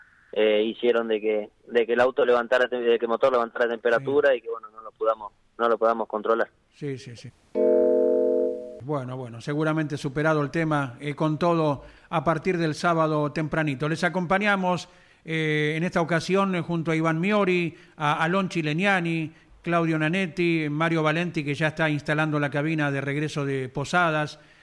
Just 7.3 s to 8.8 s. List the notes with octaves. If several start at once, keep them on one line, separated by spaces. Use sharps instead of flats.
A3 C4 F4 A4 B4 D#5